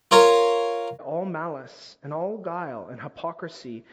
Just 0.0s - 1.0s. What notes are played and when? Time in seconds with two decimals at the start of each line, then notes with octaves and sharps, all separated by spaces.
0.11 F4 A#4 C#5 A#5